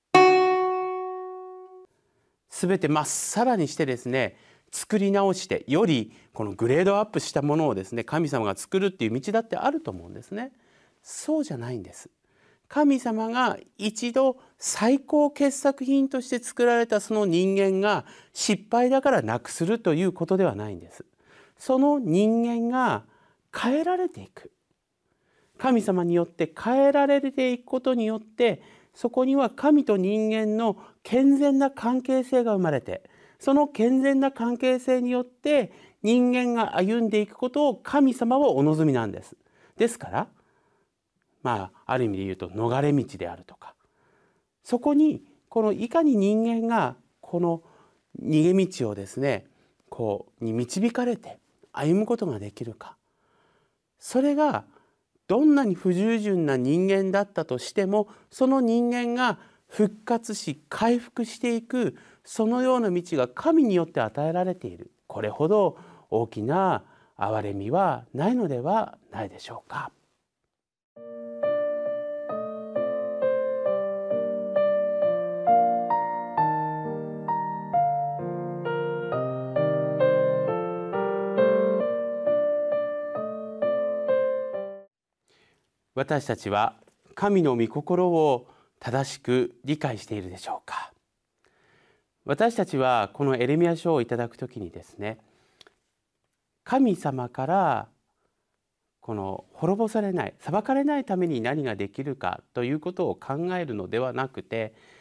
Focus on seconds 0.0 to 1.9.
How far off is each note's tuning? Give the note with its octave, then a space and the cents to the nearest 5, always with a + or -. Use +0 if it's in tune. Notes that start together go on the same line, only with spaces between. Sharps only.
F#4 +5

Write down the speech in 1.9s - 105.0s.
すべてまっさらにしてですね作り直してよりこのグレードアップしたものをですね神様が作るっていう道だってあると思うんですね。そうじゃないんです。神様が一度最高傑作品として作られたその人間が失敗だからなくするということではないんです。その人間が変えられていく。神様によって変えられていくことによってそこには神と人間の健全な関係性が生まれてその健全な関係性によって人間が歩んでいくことを神様はお望みなんです。ですからまあある意味で言うと逃れ道であるとかそこにこのいかに人間がこの逃げ道をですねこうに導かれて歩むことができるかそれがどんなに不従順な人間だったとしてもその人間が復活し回復していくそのような道が神によって与えられているこれほど大きな憐れみはないのではないでしょうか。私たちは神の御心を正しく理解しているでしょうか？私たちはこのエレミア書をいただくときにですね神様からこの滅ぼされない裁かれないために何ができるかということを考えるのではなくて